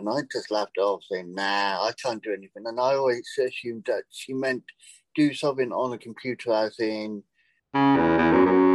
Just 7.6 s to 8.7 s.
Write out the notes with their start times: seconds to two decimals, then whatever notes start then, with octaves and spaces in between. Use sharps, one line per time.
7.75 C#3
7.97 E2
8.18 E2
8.32 F#2
8.46 F#2